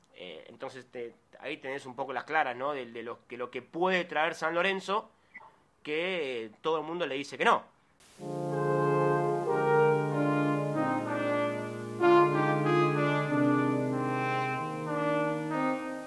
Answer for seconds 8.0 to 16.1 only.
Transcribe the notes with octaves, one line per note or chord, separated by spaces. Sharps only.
D3 F3 G#3
G#4 C5
D3 G#3 G4 A#4
D4 F4
A#2 G#3 C4 D#4
D4
D3 G#3 D4 F4
D#4 G4
F4 G#4
D4
C3 D#3 G#3 D4
C4
D#3 A#3
D4
C4 D#4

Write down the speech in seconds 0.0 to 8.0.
Eh, entonces ahí tenés un poco las claras, ¿no? De, lo, que, lo que puede traer San Lorenzo, que todo el mundo le dice que no.